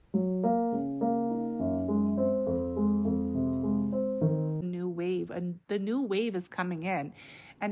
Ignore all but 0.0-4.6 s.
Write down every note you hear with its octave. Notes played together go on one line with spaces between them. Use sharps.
F#3
A#3
C#3
A#3
D#4
F#2
G#3
C4
F2
G#3
F2
C3
G#3
C4
D#3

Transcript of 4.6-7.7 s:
new wave and the new wave is coming in and